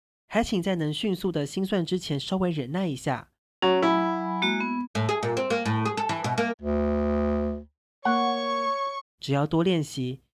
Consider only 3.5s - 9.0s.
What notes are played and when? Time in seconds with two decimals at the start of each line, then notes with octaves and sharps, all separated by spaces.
3.62 F#3 C#4
3.83 F#3 E4 G#5 B5
4.42 G#3 A#3 F#4
4.60 B3
4.95 A2
5.09 G#4
5.23 A#2
5.37 C4
5.50 A#3
5.65 A2
5.85 G#4
5.97 A4
6.09 E3
6.24 B2
6.38 A#3
6.62 D2
8.05 A#3 C#5 F#5 C#6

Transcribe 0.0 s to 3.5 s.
还请在能迅速的心算之前稍微忍耐一下，